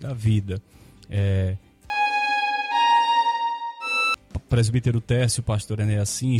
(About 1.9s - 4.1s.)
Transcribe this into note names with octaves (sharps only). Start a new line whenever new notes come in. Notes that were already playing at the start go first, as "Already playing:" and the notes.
Already playing: G#5
A#5
E6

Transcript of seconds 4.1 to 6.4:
presbítero Tércio, pastor Enéas, sim,